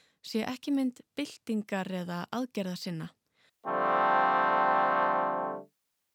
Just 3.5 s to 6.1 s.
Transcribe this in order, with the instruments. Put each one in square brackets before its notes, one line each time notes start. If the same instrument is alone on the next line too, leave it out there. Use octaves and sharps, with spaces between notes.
[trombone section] D3 F3 G3 A3 C4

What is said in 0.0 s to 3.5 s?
sé ekki mynd byltingar eða aðgerða sinna.